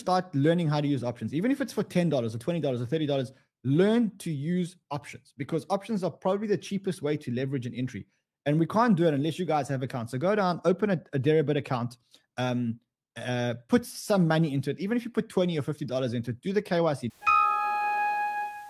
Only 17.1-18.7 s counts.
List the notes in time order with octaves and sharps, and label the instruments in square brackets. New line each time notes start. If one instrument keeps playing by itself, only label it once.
[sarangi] G#5 [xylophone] D#6 E6 D#7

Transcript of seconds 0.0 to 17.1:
start learning how to use options, even if it's for $10 or $20 or $30. Learn to use options because options are probably the cheapest way to leverage an entry. And we can't do it unless you guys have accounts. So go down, open a, a Deribit account, um, uh, put some money into it. Even if you put 20 or $50 into it, do the KYC,